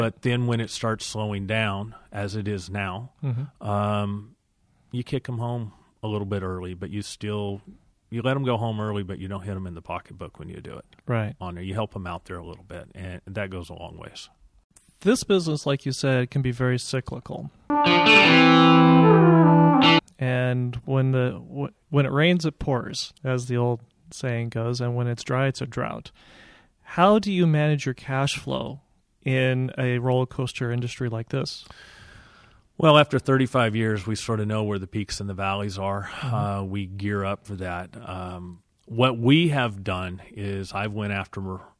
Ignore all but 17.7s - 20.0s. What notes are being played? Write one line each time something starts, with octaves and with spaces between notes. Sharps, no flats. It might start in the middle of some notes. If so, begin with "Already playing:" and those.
Already playing: D4
F3
A3
G3
E3 C4
A4
G4
F4
E4
D4
C4
E3 D4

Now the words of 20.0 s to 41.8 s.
And when the when it rains, it pours, as the old saying goes, and when it's dry, it's a drought. How do you manage your cash flow in a roller coaster industry like this? Well, after 35 years, we sort of know where the peaks and the valleys are. Uh, we gear up for that. Um, what we have done is I've went after